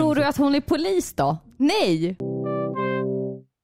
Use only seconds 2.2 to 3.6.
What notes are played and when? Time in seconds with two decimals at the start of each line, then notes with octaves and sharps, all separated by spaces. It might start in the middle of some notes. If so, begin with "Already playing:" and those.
Already playing: C3 E3 G3
2.43 D5
2.75 C3 G3 C5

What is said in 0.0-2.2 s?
tror du att hon är polis då? Nej!